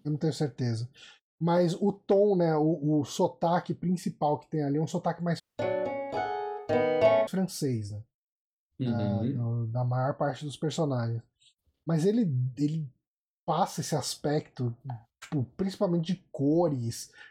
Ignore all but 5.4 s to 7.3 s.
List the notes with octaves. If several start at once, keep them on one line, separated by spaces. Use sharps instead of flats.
F#3 D4
C#4
E4 G#4 A4 F#5
D#3 B3
A3 C#4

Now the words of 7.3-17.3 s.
francês, né? Uhum. uh, da maior parte dos personagens. Mas ele, ele passa esse aspecto, tipo, principalmente de cores,